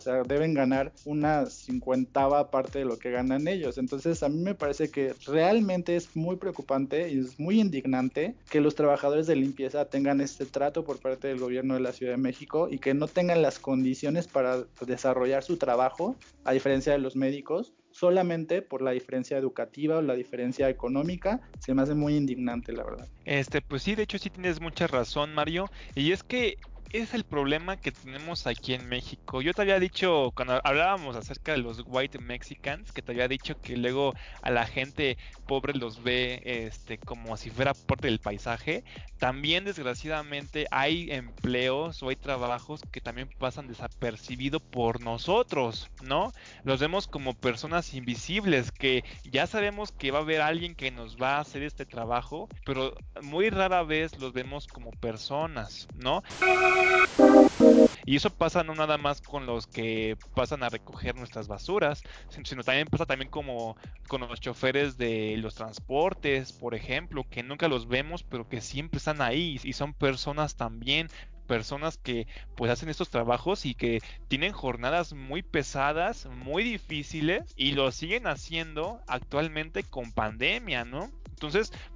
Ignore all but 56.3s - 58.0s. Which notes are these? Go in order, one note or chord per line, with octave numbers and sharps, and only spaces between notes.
F#4 E5 F#5 C#6 D#6
C4 D4 D#4 G4
A#3 C4 D#4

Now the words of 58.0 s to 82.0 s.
Y eso pasa pasa no nada más con los que pasan a recoger nuestras basuras, sino también pasa también como con los choferes de los transportes, por ejemplo, que nunca los vemos, pero que siempre están ahí y son personas también personas que pues hacen estos trabajos y que tienen jornadas muy pesadas, muy difíciles y lo siguen haciendo actualmente con pandemia, ¿no? Entonces,